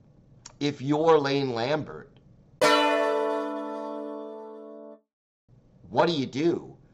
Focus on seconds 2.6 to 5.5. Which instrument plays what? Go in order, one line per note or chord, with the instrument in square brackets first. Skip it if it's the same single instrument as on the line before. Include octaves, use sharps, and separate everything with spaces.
[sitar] A3 D4 B4